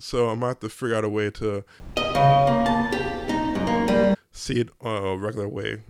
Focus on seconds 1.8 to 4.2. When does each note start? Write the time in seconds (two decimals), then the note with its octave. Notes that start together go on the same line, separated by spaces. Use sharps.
1.97 D#5
2.15 C#3
2.47 A#3
2.66 A5
2.92 G4
3.29 D#4
3.55 F#2
3.67 A#3
3.88 G3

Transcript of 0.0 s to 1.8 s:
So I might have to figure out a way to